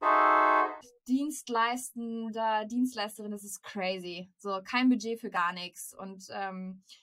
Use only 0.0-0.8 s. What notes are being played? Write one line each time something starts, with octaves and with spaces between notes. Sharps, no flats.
D#4 F#4 G#4 A4 C5 E5